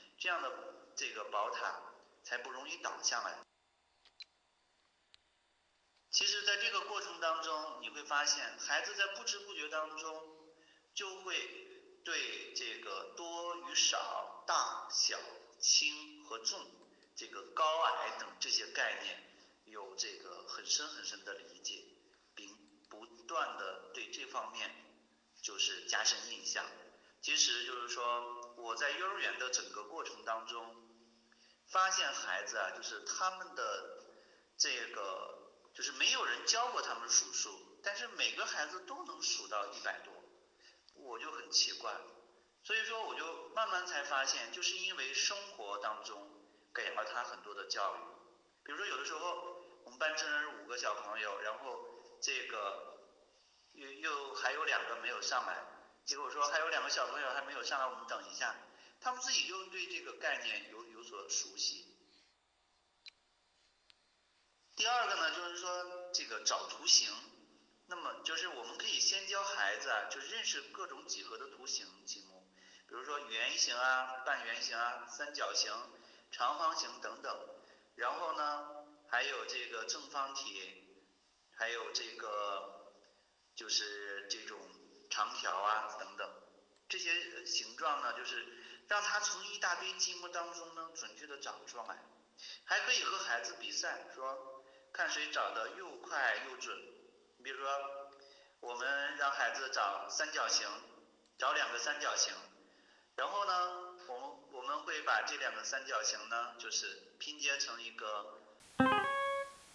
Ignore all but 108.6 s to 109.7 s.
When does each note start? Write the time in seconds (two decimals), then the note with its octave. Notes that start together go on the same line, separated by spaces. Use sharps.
108.80 C4
108.86 C5
108.92 G#4
108.98 G4
109.04 C#5